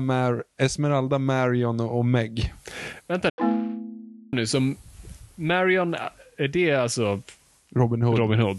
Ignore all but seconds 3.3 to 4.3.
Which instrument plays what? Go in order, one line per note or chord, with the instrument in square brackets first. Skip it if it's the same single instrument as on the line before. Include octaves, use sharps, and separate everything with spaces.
[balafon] A3 B3 E4 B4